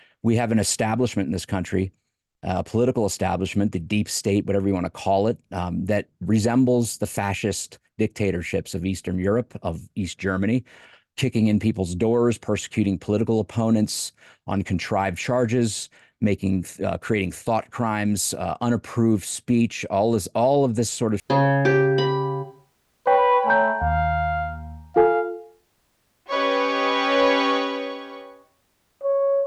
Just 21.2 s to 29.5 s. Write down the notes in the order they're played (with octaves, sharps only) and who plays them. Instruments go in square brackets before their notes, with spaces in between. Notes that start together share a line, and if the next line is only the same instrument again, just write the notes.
[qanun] C#3
G4
B5
[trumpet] B4 [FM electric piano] C#5 G5 B5
[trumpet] A3 [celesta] G#5 A#5 G6
[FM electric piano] D#2 [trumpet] F5
[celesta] F4 A4 G#5 [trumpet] F5
[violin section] C#4 G4 B4 C#5 D#5 C#6
[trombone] C#5